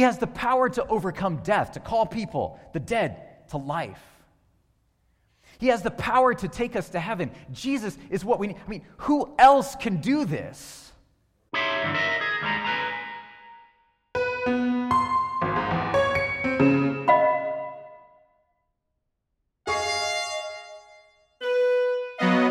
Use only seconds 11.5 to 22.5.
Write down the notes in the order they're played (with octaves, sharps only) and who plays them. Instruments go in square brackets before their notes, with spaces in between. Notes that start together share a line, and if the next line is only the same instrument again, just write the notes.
[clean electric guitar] D#4 G4 C#5 E5 C6
E2 G2 D3 E3
A#4 D#5 E5
G#4
D#2 G3 G#3 A#5
B4 G#5 A#5
[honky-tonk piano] B4
B3
C6
G#1
G#2
E2
C#5
C#7
C4
C#3
[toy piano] D#5 F5 B5
[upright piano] G#4 C#6 C7 [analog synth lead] D#5 [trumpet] F5
[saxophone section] B4
[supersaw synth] F#3 B3 D#5 [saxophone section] B4 F5 F#5